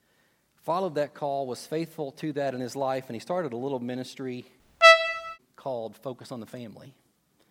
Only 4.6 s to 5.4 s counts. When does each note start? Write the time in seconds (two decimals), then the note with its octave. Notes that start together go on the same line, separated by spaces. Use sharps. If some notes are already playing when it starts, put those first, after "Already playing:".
4.83 E5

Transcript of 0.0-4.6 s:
Followed that call, was faithful to that in his life, and he started a little ministry